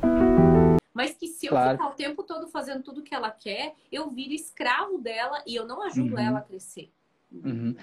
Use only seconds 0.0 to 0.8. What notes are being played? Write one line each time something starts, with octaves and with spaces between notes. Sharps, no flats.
B3 E4
B3 F#4
E2 G4
A4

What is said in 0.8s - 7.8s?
Mas que se eu claro. ficar o tempo todo fazendo tudo que ela quer, eu viro escravo dela e eu não ajudo uhum. ela a crescer. Uhum.